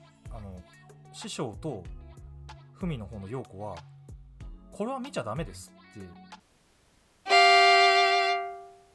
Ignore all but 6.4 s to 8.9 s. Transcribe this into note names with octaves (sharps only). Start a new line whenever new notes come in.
G4 F5